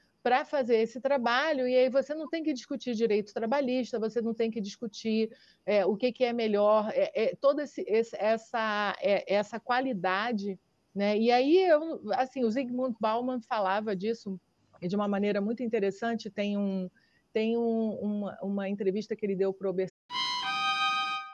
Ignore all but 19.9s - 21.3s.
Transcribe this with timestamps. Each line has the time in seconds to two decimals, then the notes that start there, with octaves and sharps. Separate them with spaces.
20.12 B5 C6
20.45 G5 D#6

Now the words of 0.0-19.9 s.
para fazer esse trabalho, e aí você não tem que discutir direito trabalhista, você não tem que discutir é, o que, que, é melhor, é, é toda esse, esse, essa, é, essa qualidade. Né? E aí, eu, assim, o Zygmunt Bauman falava disso de uma maneira muito interessante, tem um, tem um, uma, uma, entrevista que ele deu para o